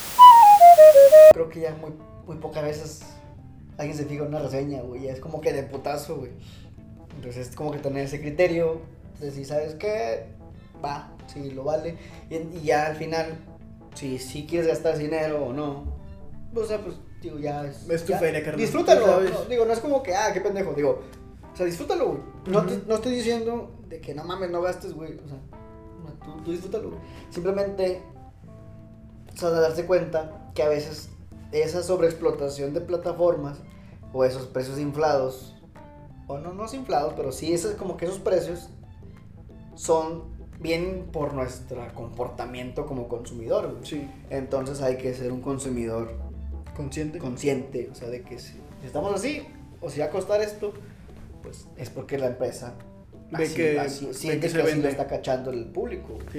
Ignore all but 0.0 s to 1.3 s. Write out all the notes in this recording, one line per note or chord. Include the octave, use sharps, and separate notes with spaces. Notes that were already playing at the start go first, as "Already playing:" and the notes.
B5
A#5
G#5
F5
D#5
C#5
D#5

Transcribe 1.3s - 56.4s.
creo que ya muy, muy pocas veces alguien se fija en una reseña, güey. Es como que de putazo, güey. Entonces es como que tener ese criterio. Decir, ¿sabes qué? Va, si lo vale. Y, y ya al final, si, si quieres gastar dinero o no. O sea, pues, digo, ya es. Es tu ya- feria, carnal. Disfrútalo. No, digo, no es como que, ah, qué pendejo. Digo, o sea, disfrútalo, güey. No, te- Ujú. no estoy diciendo de que no mames, no gastes, güey. O sea, no, tú, tú disfrútalo, güey. Simplemente, o sea, de darse cuenta que a veces esa sobreexplotación de plataformas o esos precios inflados, o no, no es inflados, pero sí, es como que esos precios son bien por nuestro comportamiento como consumidor, güey. Sí. Entonces hay que ser un consumidor Consciente. consciente, o sea, de que si, estamos así, o si va a costar esto, pues es porque la empresa Ve así- que- así- siente que que, se así vende. lo está cachando el público. Sí,